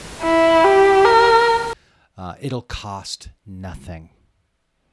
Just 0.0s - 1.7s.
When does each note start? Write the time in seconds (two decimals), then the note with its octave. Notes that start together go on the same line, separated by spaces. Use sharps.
0.22 E4
0.64 G4
1.05 A#4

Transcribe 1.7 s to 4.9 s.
Uh, it'll cost nothing.